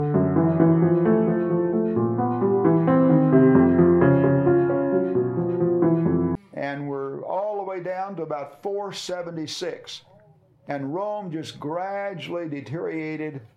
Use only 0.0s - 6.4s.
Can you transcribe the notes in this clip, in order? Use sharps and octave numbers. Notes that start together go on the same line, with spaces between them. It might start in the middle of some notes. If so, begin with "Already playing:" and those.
Already playing: D3
F#2
E3
E3
F3
A3
F3
F3
A3
A#2
B3
G3
E3
C4
D#3
C3
F2
F3
C#3
C#3
F4
C#4
F#3
B2
F3
F3
E3
F2